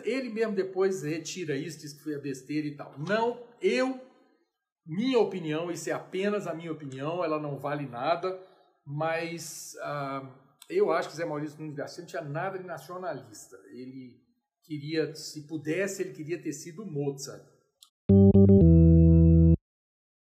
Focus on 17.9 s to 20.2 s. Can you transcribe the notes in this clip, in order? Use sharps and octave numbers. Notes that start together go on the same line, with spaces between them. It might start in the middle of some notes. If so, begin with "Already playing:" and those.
G2 G3
G2 G3
G3
E2 E3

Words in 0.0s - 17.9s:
Ele mesmo depois retira isso, diz que foi a besteira e tal. Não, eu, minha opinião, isso é apenas a minha opinião, ela não vale nada, mas ah, eu acho que Zé Maurício Nunes Garcia não tinha nada de nacionalista. Ele queria, se pudesse, ele queria ter sido Mozart.